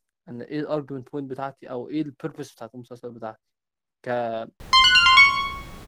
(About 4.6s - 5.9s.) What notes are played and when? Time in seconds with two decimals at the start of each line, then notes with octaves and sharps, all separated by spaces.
4.73 C6
4.84 F#6
4.95 F6
5.06 C6
5.17 C#6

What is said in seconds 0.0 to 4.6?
إن إيه ال argument point بتاعتي أو إيه ال purpose بتاعت المسلسل بتاعتي.